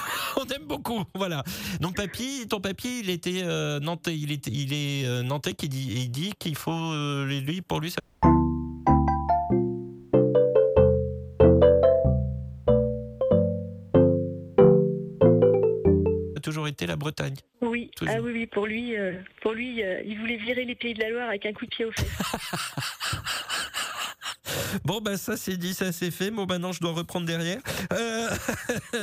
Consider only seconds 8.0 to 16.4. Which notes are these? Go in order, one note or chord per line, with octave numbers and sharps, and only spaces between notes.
D2 D3 F3 B3 E4 A5 C6
D2 D3 A3 C4 E4 G5 B5
G5 B5
F5 A5
B2 G3 C4 F4
C3 G3 D4 F4 A4 C5
B4 D5
A4 C5
E2 C3 G3 A4 C5
E2 C3 F3 B3 E4 A4 C5
B4 D5
C5 E5
D2 C3 G3
C2 B2 A3 B4 D5
C5
G2 F3 A3 B4 D5
G2 D3 F3 C4 F4 A4 C5
D3 F3 A3 G4 B4
A2 E3 B3 F4 A4 C5
G4 B4
G4
A4
F2 E3 G3 D4 G4
A4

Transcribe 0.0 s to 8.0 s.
on aime beaucoup. Voilà. Donc papy, ton papy, il était euh, nantais. Il est euh, nantais qui dit, il dit qu'il faut, euh, lui, pour lui, ça